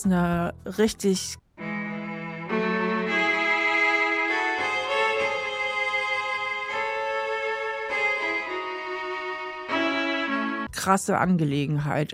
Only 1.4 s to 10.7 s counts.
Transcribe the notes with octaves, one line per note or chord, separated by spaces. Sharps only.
E3 G#3
E3
F#3 A3
E4 G#4
F#4 A4
G#4 C5
A4 C#5
G#4 C5
A4 C#5
G#4 C5
E4 G#4
D#4 F#4
C#4 E4
A3 C#4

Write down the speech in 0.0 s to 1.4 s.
eine richtig